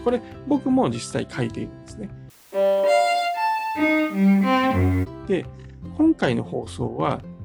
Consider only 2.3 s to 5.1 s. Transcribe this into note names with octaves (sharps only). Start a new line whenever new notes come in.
G3
F5
A5
D#4
G3
C4
F#2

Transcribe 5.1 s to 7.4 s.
で、今回の放送は、